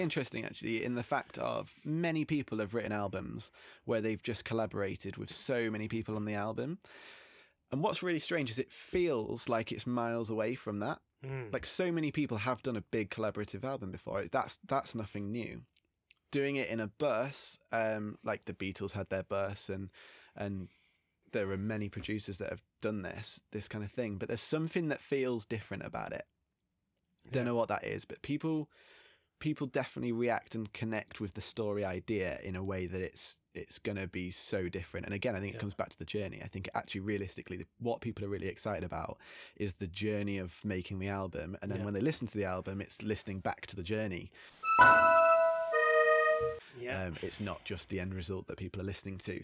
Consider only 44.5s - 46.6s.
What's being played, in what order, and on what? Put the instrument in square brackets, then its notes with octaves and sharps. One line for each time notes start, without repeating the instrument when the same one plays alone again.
[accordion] E6
[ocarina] E5 [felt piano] B5 F#6
[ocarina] A#4 [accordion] D#5